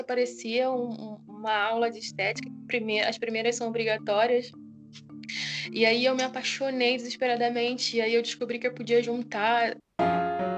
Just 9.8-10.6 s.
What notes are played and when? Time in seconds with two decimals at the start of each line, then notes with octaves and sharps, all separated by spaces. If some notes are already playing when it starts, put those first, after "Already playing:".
9.99 F#2 F3 F4 G#4
10.39 F#3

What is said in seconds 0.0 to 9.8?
aparecia um, um, uma aula de estética, as primeiras são obrigatórias, e aí eu me apaixonei desesperadamente, e aí eu descobri que eu podia juntar